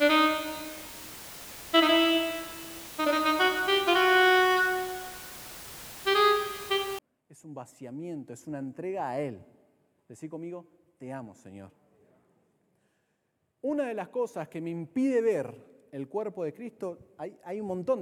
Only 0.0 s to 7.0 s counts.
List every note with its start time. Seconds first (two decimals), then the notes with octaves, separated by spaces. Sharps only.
0.01 D4
0.09 D#4
1.74 E4
1.82 D#4
1.88 E4
2.99 D#4
3.06 D4
3.12 D#4
3.25 D#4
3.40 F#4
3.68 G4
3.88 F4
3.95 F#4
6.06 G4
6.15 G#4
6.71 G4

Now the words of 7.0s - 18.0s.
es un vaciamiento, es una entrega a Él. Decí conmigo, te amo, Señor. Una de las cosas que me impide ver el cuerpo de Cristo, hay, un montón